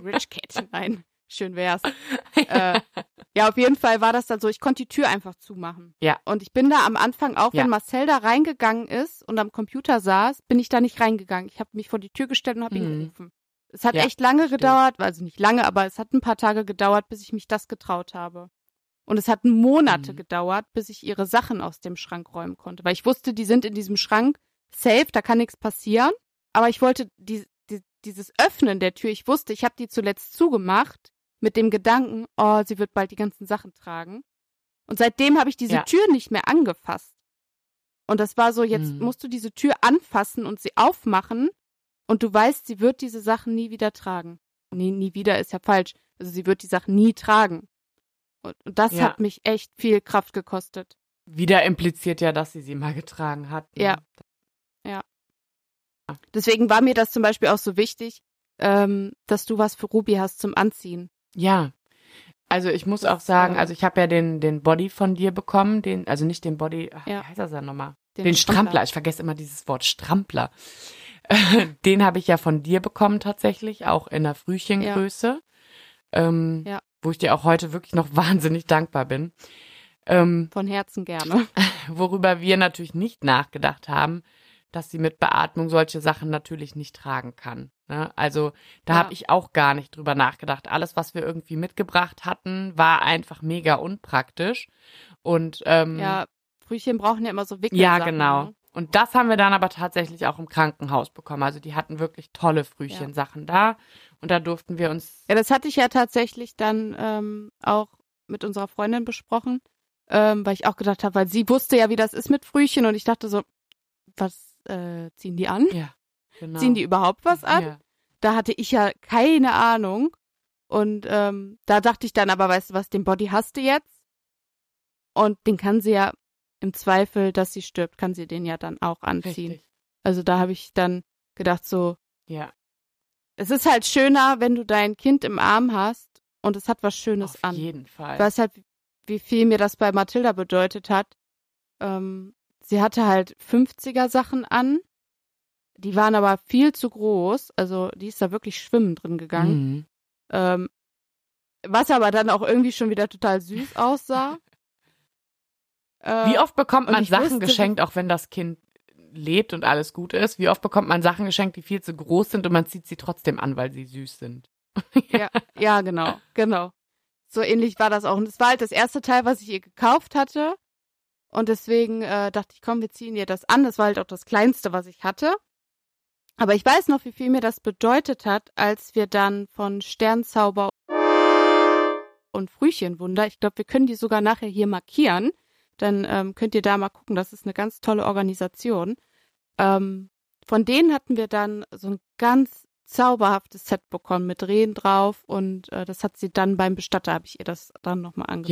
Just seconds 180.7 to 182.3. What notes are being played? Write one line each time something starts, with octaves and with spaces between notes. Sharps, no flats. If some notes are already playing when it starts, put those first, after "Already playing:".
D#4 F4 G#4 C5 D5